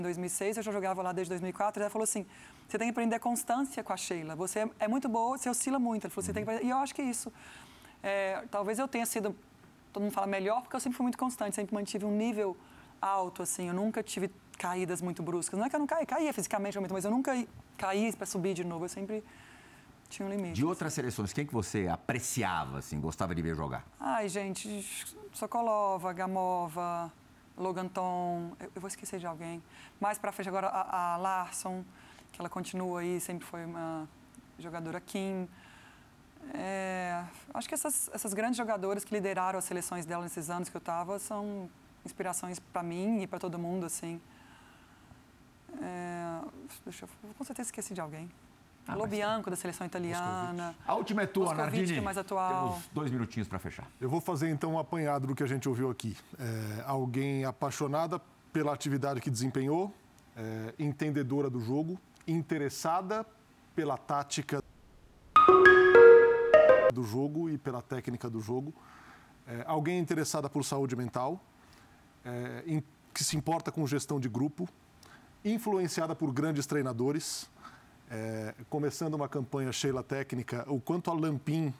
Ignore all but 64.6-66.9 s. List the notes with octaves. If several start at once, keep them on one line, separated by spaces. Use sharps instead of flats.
D#6
F#4
G#6
A#4
D#5
C5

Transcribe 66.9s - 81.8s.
do jogo e pela técnica do jogo, é, alguém interessada por saúde mental, é, em- que se importa com gestão de grupo, influenciada por grandes treinadores. é, começando uma campanha Sheila técnica, o quanto a Lampin